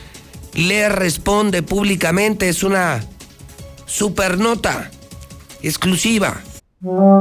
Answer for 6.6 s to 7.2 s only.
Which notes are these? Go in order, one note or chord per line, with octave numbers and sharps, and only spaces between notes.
F#3
G3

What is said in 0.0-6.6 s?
Le responde públicamente, es una supernota exclusiva